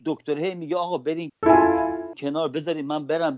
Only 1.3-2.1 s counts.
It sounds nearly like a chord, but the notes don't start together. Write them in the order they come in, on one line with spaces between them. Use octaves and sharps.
A4 E4 G#5 F4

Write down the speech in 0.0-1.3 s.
دکتر هی میگه آقا برین